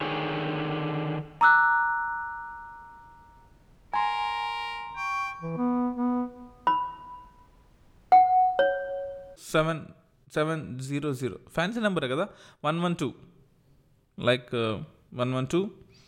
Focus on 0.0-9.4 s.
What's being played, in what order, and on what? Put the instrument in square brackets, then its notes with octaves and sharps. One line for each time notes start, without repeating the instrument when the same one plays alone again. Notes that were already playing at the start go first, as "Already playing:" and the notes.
[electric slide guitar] D3 D#3 G#4 C#5
[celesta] A#5 D6 E6 F#6
[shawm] A#4 [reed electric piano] G#5 [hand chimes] A#5 C6
[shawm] G5 [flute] C#6
[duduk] E3
B3
B3
[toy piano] B5
F#5
C#5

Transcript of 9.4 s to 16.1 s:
seven seven zero zero fancy నెంబరే కదా? One one two like one one two